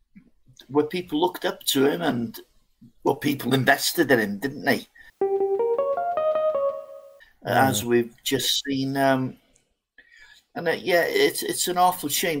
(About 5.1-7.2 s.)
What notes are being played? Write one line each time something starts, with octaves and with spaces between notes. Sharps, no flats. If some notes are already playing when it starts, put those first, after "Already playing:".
G4
G4
A#4
C#5
F5
D#5
D#5
C#5